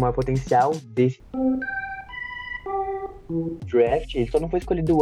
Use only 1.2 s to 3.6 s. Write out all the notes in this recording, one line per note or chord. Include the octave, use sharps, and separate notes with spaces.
C4
G5
B5
G4
E3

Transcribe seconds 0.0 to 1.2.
maior potencial desse